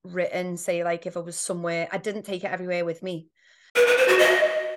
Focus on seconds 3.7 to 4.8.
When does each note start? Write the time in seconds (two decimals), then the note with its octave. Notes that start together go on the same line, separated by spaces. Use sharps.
3.76 B4
3.87 B4
3.97 C5
4.08 F#4
4.19 D#5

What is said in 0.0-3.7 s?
written, say, like if I was somewhere, I didn't take it everywhere with me.